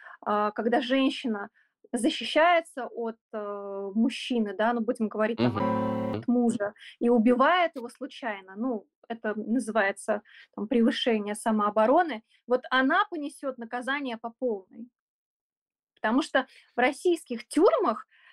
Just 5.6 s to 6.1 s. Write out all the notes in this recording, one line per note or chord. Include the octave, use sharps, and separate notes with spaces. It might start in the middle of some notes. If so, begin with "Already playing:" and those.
Already playing: A2 F#3 C4 B5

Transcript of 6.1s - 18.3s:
от мужа, и убивает его случайно, ну это называется там, превышение самообороны, вот она понесет наказание по полной. Потому что в российских тюрьмах